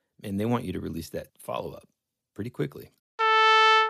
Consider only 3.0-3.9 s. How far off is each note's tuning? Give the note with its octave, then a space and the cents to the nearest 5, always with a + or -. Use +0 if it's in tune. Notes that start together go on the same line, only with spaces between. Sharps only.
A4 +0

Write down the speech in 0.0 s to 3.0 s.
and they want you to release that follow up pretty quickly.